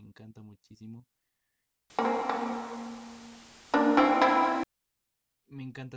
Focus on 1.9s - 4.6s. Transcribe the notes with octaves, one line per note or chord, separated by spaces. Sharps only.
A#3
C4
A#3
A#3 D4
C4 E4
C4 E4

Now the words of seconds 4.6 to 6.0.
Me encanta